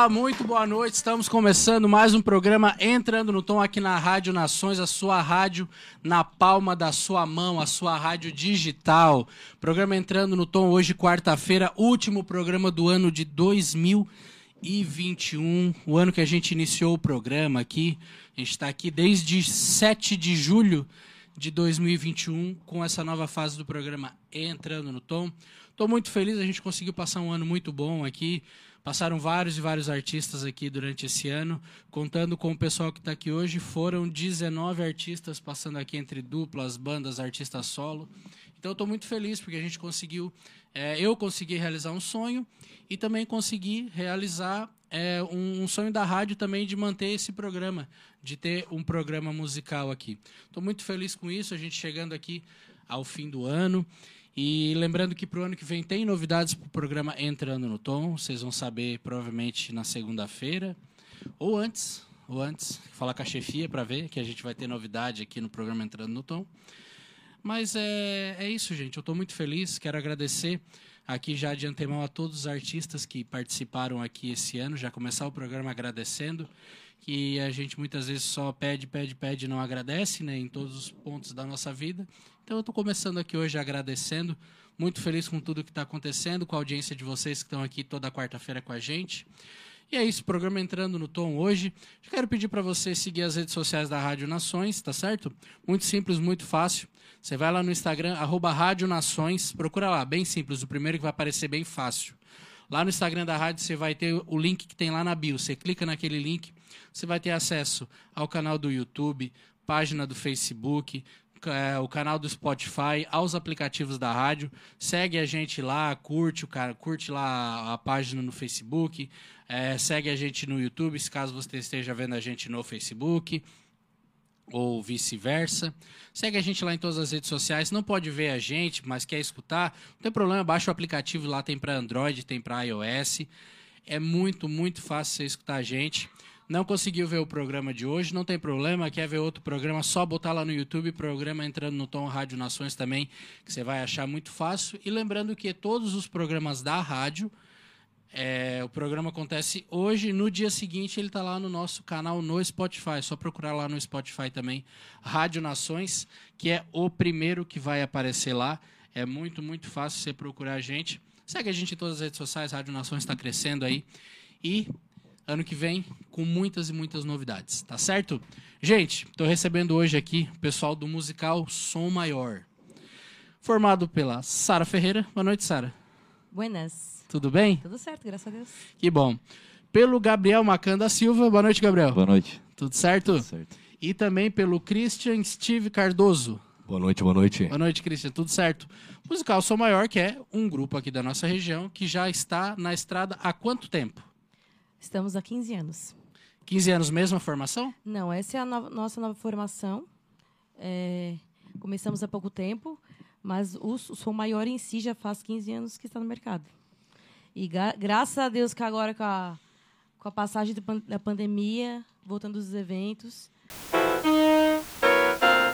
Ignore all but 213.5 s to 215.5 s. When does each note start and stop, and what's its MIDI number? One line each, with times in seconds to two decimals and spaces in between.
213.73 213.98 47
213.73 213.98 52
213.73 213.98 53
213.73 213.98 64
213.73 213.98 66
213.73 213.98 69
214.04 214.55 63
214.83 215.12 54
214.83 215.12 59
214.83 215.12 64
214.83 215.12 70
214.83 215.12 71
214.83 215.12 73
215.22 215.48 38
215.22 215.48 58
215.22 215.48 60
215.22 215.48 65
215.22 215.48 77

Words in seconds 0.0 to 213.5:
Olá, muito boa noite. Estamos começando mais um programa Entrando no Tom aqui na Rádio Nações, a sua rádio na palma da sua mão, a sua rádio digital. Programa Entrando no Tom hoje, quarta-feira, último programa do ano de 2021, o ano que a gente iniciou o programa aqui. A gente está aqui desde 7 de julho de 2021 com essa nova fase do programa Entrando no Tom. Estou muito feliz, a gente conseguiu passar um ano muito bom aqui. Passaram vários e vários artistas aqui durante esse ano. Contando com o pessoal que está aqui hoje, foram 19 artistas passando aqui entre duplas, bandas, artistas solo. Então, estou muito feliz porque a gente conseguiu, é, eu consegui realizar um sonho e também consegui realizar é, um, um, sonho da rádio também de manter esse programa, de ter um programa musical aqui. Estou muito feliz com isso, a gente chegando aqui ao fim do ano. E lembrando que para o ano que vem tem novidades para o programa Entrando no Tom. Vocês vão saber provavelmente na segunda-feira. Ou antes, ou antes, falar com a chefia para ver que a gente vai ter novidade aqui no programa Entrando no Tom. Mas é, é isso, gente. Eu estou muito feliz. Quero agradecer aqui já de antemão a todos os artistas que participaram aqui esse ano. Já começar o programa agradecendo, que a gente muitas vezes só pede, pede, pede e não agradece, né? Em todos os pontos da nossa vida. Então eu estou começando aqui hoje agradecendo. Muito feliz com tudo que está acontecendo, com a audiência de vocês que estão aqui toda quarta-feira com a gente. E é isso, programa entrando no tom hoje. Eu quero pedir para você seguir as redes sociais da Rádio Nações, tá certo? Muito simples, muito fácil. Você vai lá no Instagram, arroba Rádio Nações, procura lá, bem simples, o primeiro que vai aparecer bem fácil. Lá no Instagram da rádio você vai ter o link que tem lá na bio. Você clica naquele link, você vai ter acesso ao canal do YouTube, página do Facebook, é, o canal do Spotify, aos aplicativos da rádio. Segue a gente lá, curte o cara, curte lá a página no Facebook, é, segue a gente no YouTube, se caso você esteja vendo a gente no Facebook ou vice-versa. Segue a gente lá em todas as redes sociais. Não pode ver a gente, mas quer escutar, não tem problema, baixa o aplicativo lá, tem para Android, tem para iOS. É muito, muito fácil você escutar a gente. Não conseguiu ver o programa de hoje, não tem problema. Quer ver outro programa? Só botar lá no YouTube, programa entrando no Tom Rádio Nações também, que você vai achar muito fácil. E lembrando que todos os programas da rádio, é, o programa acontece hoje, no dia seguinte ele está lá no nosso canal no Spotify. Só procurar lá no Spotify também, Rádio Nações, que é o primeiro que vai aparecer lá. É muito, muito fácil você procurar a gente. Segue a gente em todas as redes sociais, Rádio Nações está crescendo aí. E ano que vem com muitas e muitas novidades, tá certo? Gente, estou recebendo hoje aqui o pessoal do musical Som Maior, formado pela Sara Ferreira. Boa noite, Sara. Buenas. Tudo bem? Tudo certo, graças a Deus. Que bom. Pelo Gabriel Macan da Silva. Boa noite, Gabriel. Boa noite. Tudo certo? Tudo certo. E também pelo Christian Steve Cardoso. Boa noite, boa noite. Boa noite, Christian. Tudo certo? Musical Som Maior, que é um grupo aqui da nossa região que já está na estrada há quanto tempo? Estamos há 15 anos. 15 anos mesma formação? Não, essa é a nova- nossa nova formação. É, começamos há pouco tempo, mas o, o Som Maior em si já faz 15 anos que está no mercado. E gra- graças a Deus que agora com a, com a passagem pan- da pandemia, voltando dos eventos,